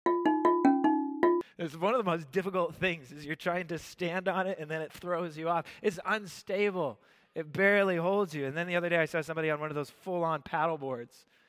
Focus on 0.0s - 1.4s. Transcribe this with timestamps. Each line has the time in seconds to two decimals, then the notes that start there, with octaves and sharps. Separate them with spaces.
0.06 F4
0.26 D#4
0.45 F4
0.65 C#4
0.84 D#4
1.23 F4